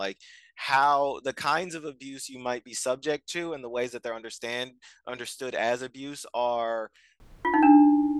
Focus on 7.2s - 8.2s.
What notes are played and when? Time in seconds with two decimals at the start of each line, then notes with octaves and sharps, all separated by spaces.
7.45 F4
7.54 D#4
7.63 D4